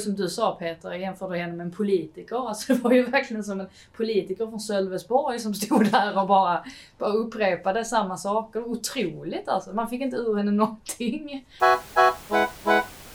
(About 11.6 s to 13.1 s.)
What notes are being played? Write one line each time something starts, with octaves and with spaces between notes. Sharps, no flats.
F#4 B4 E5 G#5
F#4 B4 E5 G#5
G#3 E4 B4 F#5
G#3 E4 B4 F#5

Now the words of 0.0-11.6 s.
som du sa Peter, jag jämförde henne med en politiker. Alltså det var ju verkligen som en politiker från Sölvesborg som stod där och bara, bara upprepade samma saker. Otroligt alltså. Man fick inte ur henne henne någonting.